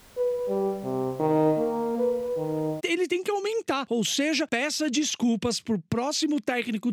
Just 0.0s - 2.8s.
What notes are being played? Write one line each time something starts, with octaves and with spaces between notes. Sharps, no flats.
B4
G3
C3
D#3
A#3
B4
D#3